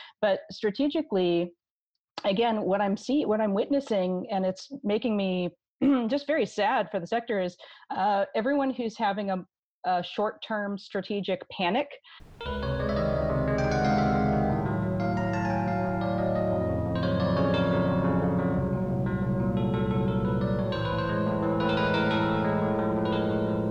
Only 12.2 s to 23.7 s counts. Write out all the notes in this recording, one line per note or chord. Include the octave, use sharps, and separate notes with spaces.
A#4
C#2 B4
C3 C#5
G#3 D5
E5
D#3 D#5
C#2
C3
G#3
G5
D#3
F#5
C#2 F5
C3 E5
G#3
D#3
A2
F#3
F#3
A2 F5
A2 A#5
F#3 A5
G#5
F#3 G5
A2 F5
A2
F#3 D5
F#3 D#5
A2 D#5
F2
C#3
F2
C5
F#3 C#5
F2 D5
C#3 C#5
F2 A#4
F#3
F2
C#3
F2
F#3
C2
A#2
C2
F#3
C2
A#2
C2 A4
F#3 A4
C2 A4
A#2 A#4
C2 B4
F#3 D5
A2 C#5
E3 C5
B4
A2
C5
G#3
A2
E3
A2 B4
A#4
G#3 B4
A2 A#4
E3 A4
A2
G#3
A2
F3
A2
B4
G#3 A#4
A2
F3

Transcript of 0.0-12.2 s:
But strategically again what i'm see what i'm witnessing and it's making me just very sad for the sector is uh, everyone who's having a, a short-term strategic panic